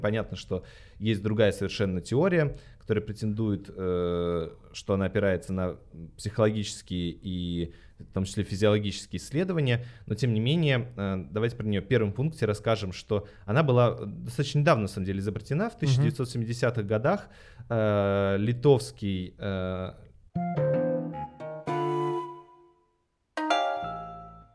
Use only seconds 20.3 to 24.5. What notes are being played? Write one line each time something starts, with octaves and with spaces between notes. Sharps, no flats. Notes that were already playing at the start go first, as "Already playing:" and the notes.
F3 F5
D1 D3 C5
E3 B3 D4
D2 G#5
D#3
D3 F4 A4 F#5 B5
D#4
G4 C#5 D#5 F5 G#5
A1 E6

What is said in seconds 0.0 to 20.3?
Понятно, что есть другая совершенно теория, которая претендует, э, что она опирается на психологические и в том числе физиологические исследования, но тем не менее, давайте про нее в первом пункте расскажем, что она была достаточно недавно, на самом деле, изобретена, в 1970-х годах. Литовский,